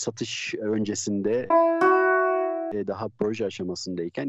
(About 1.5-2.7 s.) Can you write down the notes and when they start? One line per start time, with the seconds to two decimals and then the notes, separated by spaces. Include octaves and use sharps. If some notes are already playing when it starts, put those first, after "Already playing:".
Already playing: E4
1.81 F#4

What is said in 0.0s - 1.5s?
satış öncesinde